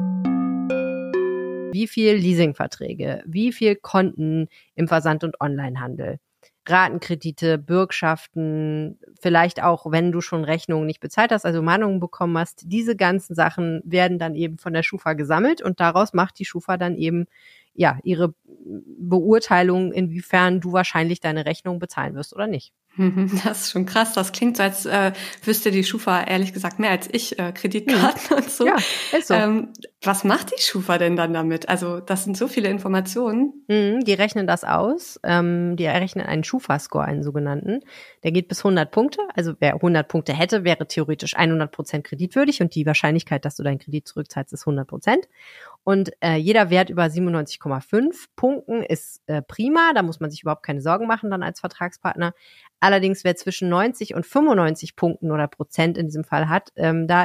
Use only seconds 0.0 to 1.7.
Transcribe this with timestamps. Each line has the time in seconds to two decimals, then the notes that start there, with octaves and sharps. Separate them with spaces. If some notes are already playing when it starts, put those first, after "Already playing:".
Already playing: F#3
0.25 C4
0.70 C5
1.14 F#4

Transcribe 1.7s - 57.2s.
Wie viel Leasingverträge? Wie viel Konten im Versand- und Onlinehandel? Ratenkredite, Bürgschaften, vielleicht auch, wenn du schon Rechnungen nicht bezahlt hast, also Mahnungen bekommen hast. Diese ganzen Sachen werden dann eben von der Schufa gesammelt und daraus macht die Schufa dann eben ja ihre Beurteilung, inwiefern du wahrscheinlich deine Rechnung bezahlen wirst oder nicht. Mhm, das ist schon krass. Das klingt so, als äh, wüsste die Schufa ehrlich gesagt mehr als ich äh, Kreditkarten mhm. und so. Ja, ist so. Ähm, was macht die Schufa denn dann damit? Also das sind so viele Informationen. Mhm, die rechnen das aus. Ähm, die errechnen einen Schufa-Score, einen sogenannten. Der geht bis 100 Punkte. Also wer 100 Punkte hätte, wäre theoretisch 100 Prozent kreditwürdig und die Wahrscheinlichkeit, dass du deinen Kredit zurückzahlst, ist 100 Prozent. Und äh, jeder Wert über 97,5 Punkten ist äh, prima. Da muss man sich überhaupt keine Sorgen machen dann als Vertragspartner. Allerdings, wer zwischen 90 und 95 Punkten oder Prozent in diesem Fall hat, ähm, da